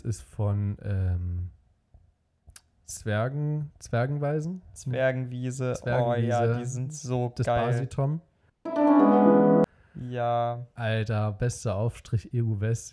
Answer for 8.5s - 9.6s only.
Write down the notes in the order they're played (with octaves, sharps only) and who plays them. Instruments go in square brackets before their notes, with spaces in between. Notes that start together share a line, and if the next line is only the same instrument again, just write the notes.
[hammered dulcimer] E4
D4
C#4
[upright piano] G#3 [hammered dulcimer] B3
[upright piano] E3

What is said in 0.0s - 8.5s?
ist von ähm, Zwergen, Zwergenweisen. Zwergenwiese. Zwergenwiese. Oh ja, die sind so Das geil. Basitom.